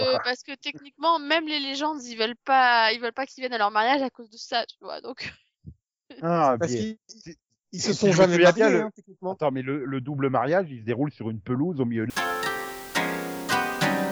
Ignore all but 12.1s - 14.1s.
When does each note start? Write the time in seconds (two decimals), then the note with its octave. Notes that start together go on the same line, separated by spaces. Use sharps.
12.16 C4 F4 A4 C#5
12.43 G4 A#5
12.95 F3 G#3 A#3 B3 C#4 A#4
13.49 B3 G4 B4 C5 D#5
13.81 F#3 G3 C4 C#4 D#4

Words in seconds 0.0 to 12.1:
quoi. parce que techniquement, même les légendes, ils veulent pas, ils veulent pas qu'ils viennent à leur mariage à cause de ça, tu vois. Donc, Ah, Parce qu'ils ils se sont jamais mariés, bien, le- hein, techniquement. Attends, mais le, le double mariage, il se déroule sur une pelouse au milieu de